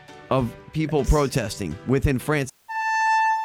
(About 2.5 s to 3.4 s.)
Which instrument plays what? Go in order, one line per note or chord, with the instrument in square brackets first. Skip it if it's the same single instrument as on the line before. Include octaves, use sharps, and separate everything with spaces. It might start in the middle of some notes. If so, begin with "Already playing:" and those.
[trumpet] A5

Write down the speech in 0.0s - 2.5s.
of people protesting within France.